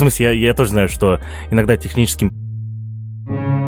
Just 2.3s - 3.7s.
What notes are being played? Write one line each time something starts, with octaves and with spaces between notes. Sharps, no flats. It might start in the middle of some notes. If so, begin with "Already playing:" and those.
Already playing: A2
G#2 C#3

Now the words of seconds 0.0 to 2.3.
в смысле, я, я тоже знаю, что иногда техническими